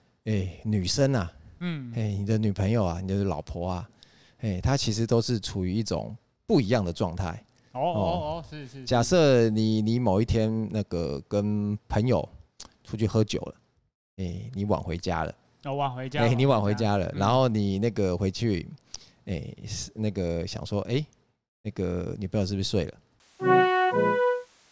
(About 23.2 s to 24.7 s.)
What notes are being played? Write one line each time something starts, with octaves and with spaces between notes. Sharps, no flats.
C3 D#3 F#3 F#4
A#2 F3 G#3 B4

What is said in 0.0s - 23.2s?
哎，女生啊，嗯，哎，你的女朋友啊，你的老婆啊。哎，它其实都是处于一种不一样的状态。哦哦哦，是是。假设你你某一天那个跟朋友出去喝酒了，哎，你晚回家了。哦，晚回家。哎，你晚回家了，然后你那个回去，哎，那个想说，哎，那个女朋友是不是睡了？